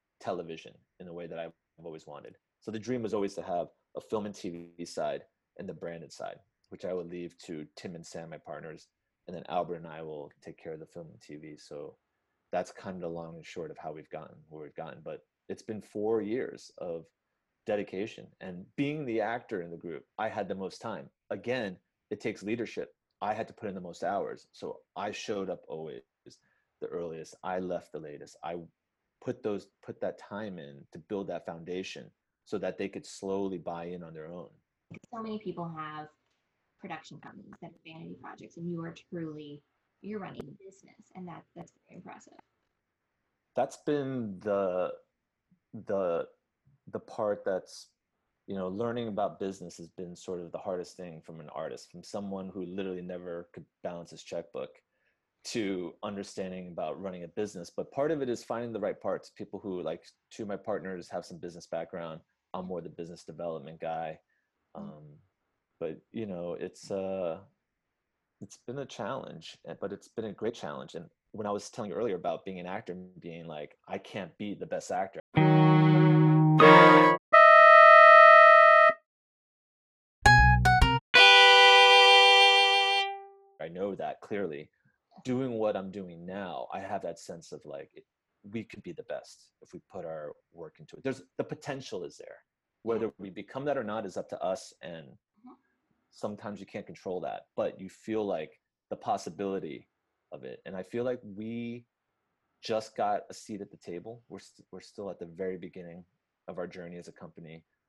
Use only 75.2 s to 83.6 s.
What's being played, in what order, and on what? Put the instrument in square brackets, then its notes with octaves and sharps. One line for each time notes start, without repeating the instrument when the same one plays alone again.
[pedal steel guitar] D#3 [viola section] F#3
[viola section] D#3 F3 D#4 [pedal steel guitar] A#4 D#6 [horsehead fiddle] C#5 B5
[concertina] D#5 E5
[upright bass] B2 [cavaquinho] G#5
[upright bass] B1
[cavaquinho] F#5
[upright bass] C3 [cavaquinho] A#4
[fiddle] G4 [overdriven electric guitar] B4